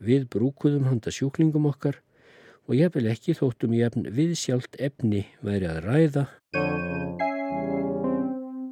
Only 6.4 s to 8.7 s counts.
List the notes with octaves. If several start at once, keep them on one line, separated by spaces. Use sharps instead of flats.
F2 D3 C#5 G6 D#7
C#3
C#4 E5 G#5 C7
E2 C#3 G3
C4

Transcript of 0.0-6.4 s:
við brúkuðum handa sjúklingum okkar og ég vil ekki þóttum ég við sjálft efni væri að ræða